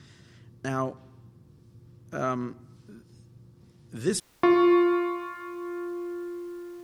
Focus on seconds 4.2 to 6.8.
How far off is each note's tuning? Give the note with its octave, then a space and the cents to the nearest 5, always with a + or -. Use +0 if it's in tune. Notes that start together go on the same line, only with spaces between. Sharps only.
F4 +0 C#6 +0